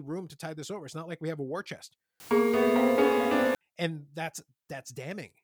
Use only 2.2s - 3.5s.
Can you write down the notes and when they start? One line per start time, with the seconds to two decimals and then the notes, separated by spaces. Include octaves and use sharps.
2.31 A#3 G#4
2.53 A3 B3 G#4
2.75 A#3 C4 F5
2.98 B3 C#4 G#4
3.20 F5
3.31 C4 D4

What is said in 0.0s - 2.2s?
room to tide this over. It's not like we have a war chest.